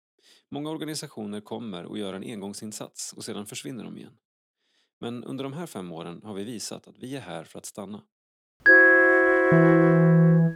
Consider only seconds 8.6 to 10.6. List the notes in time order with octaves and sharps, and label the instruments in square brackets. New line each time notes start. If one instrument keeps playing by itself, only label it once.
[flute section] E4 F#4 C5 [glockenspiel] G#6
[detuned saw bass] E3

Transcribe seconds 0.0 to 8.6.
Många organisationer kommer och gör en engångsinsats och sedan försvinner de igen. Men under de här fem åren har vi visat att vi är här för att stanna.